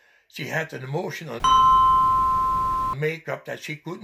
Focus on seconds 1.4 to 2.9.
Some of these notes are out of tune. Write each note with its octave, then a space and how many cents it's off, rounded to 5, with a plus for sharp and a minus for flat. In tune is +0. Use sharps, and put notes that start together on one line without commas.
C6 -10 E6 +0